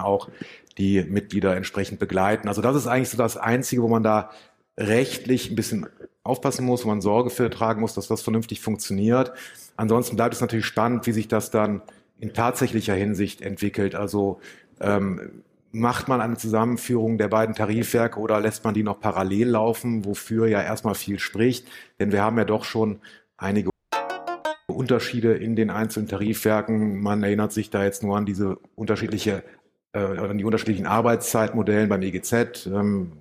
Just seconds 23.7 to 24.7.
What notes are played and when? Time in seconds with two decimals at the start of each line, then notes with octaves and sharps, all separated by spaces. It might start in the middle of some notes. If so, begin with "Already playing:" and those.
23.92 D#3 A#3 C#4 A4
24.10 F#4
24.27 F4
24.45 D#4